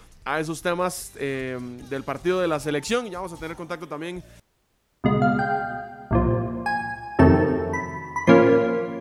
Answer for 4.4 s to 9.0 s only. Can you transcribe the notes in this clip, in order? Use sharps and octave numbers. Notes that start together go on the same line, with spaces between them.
C#2 B2 G#3
F5
G5
C2 A#2 F3
G#5
F2 C3 D#3 F#3 A3 A5
B5
B5
A#2 F3 A#3 C#4 C6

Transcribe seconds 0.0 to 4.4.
a esos temas eh, del partido de la selección ya vamos a tener contacto también